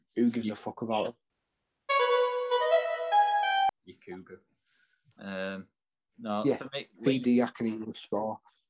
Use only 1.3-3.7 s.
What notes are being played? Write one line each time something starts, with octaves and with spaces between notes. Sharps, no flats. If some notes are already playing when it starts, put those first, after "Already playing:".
C#5
B4
B4
B4
D#5
E5
G#5
G#5
G5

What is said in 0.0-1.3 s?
who gives a fuck about him?